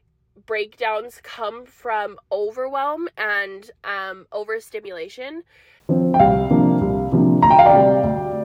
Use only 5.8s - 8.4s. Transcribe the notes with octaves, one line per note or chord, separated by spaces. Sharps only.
F3 C4
G5
C2 F5
C3 F3 A#3 D4
C2
C3 F3 A#3 D4
D2 A#5
G5
F5
D5 G5
C3 G3
D2